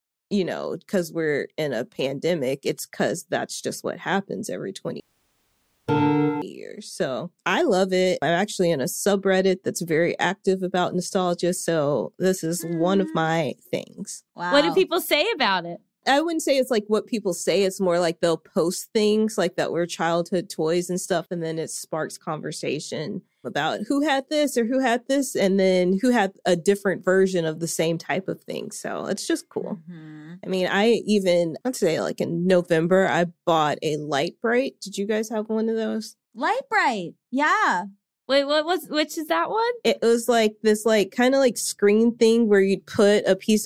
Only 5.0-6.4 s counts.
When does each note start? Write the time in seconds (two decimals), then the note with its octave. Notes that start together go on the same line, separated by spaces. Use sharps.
5.88 D3 A#4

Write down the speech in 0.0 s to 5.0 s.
you know, because we're in a pandemic, it's because that's just what happens every 20